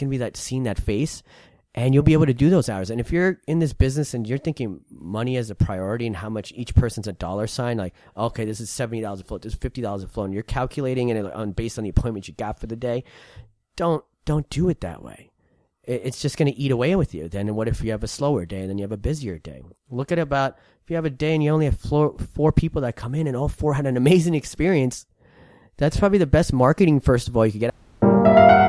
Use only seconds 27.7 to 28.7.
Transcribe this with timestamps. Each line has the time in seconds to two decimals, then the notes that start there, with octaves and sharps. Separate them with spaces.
28.02 A#2 G3 A#3
28.25 E5
28.37 F5
28.49 F#5